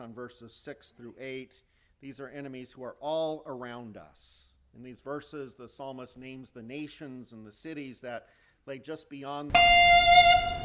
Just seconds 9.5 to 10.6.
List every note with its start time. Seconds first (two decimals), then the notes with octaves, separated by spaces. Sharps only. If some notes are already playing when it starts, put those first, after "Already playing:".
9.55 F5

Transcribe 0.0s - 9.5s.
on verses six through eight, these are enemies who are all around us. In these verses, the psalmist names the nations and the cities that lay just beyond